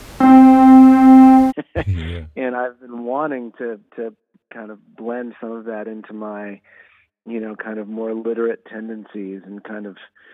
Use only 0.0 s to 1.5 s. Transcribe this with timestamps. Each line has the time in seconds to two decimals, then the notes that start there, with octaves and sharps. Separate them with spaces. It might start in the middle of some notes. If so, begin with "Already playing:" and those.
0.20 C4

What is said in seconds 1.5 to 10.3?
yeah. And I've been wanting to to kind of blend some of that into my, you know, kind of more literate tendencies and kind of,